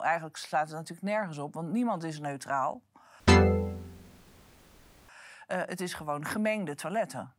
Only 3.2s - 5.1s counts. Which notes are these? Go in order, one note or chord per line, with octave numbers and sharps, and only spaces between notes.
F2 G3 B3 A4 E6 C7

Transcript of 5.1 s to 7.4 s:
Eh, het is gewoon gemengde toiletten.